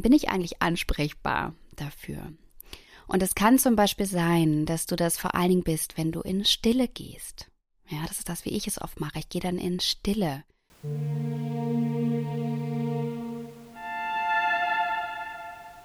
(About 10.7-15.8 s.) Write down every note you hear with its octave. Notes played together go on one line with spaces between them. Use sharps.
D3 A#3
F5 A5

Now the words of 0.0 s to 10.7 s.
bin ich eigentlich ansprechbar dafür? Und es kann zum Beispiel sein, dass du das vor allen Dingen bist, wenn du in Stille gehst. Ja, das ist das, wie ich es oft mache. Ich gehe dann in Stille,